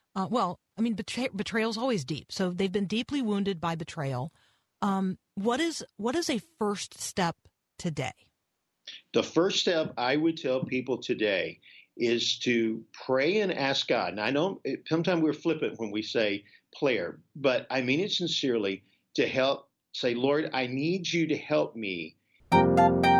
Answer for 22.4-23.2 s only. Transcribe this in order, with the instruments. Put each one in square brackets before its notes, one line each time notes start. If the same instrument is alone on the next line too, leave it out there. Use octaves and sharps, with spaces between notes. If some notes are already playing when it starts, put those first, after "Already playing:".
[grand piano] F2 C3 G3 A#3 [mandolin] G5 A#5
[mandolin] F5 A5
G5 A#5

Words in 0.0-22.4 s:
uh, well, I mean, betrayal is always deep. So they've been deeply wounded by betrayal. Um, what is what is a first step today? The first step I would tell people today is to pray and ask God. And I know sometimes we're flippant when we say prayer, but I mean it sincerely to help say, Lord, I need you to help me